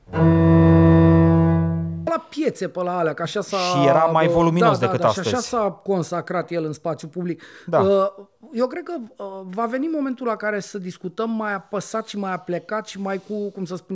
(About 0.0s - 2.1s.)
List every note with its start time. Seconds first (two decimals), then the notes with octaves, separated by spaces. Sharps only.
0.10 F#2 E3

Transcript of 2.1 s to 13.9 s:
la piețe, pe la alea, că așa s-a... Și era mai voluminos da, decât da, da, astăzi. Și așa s-a consacrat el în spațiu public. Da. Uh, eu cred că uh, va veni momentul la care să discutăm mai apăsat și mai aplecat și mai cu, cum să spun